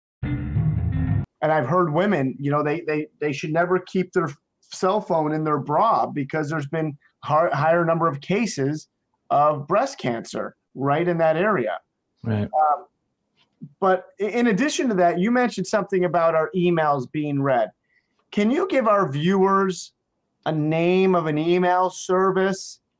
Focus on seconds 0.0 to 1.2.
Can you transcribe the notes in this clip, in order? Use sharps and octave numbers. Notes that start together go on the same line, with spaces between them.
E1 C3 G#3 D4
D2
A2 D#3
E2 E3
D1 C4
G2 C#3